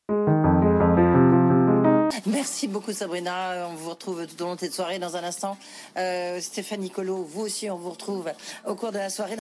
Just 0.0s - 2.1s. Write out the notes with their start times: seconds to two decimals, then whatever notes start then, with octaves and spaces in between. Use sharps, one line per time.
0.09 G#3
0.27 D#3
0.44 F2
0.62 G#3
0.80 F2
0.97 F3
1.14 C3
1.32 F3
1.50 C3
1.67 G#3
1.84 D#4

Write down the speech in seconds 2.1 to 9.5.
Merci beaucoup Sabrina. On vous retrouve tout au long de cette soirée dans un instant. Euh, Stéphanie Colo, vous aussi, on vous retrouve au cours de la soirée.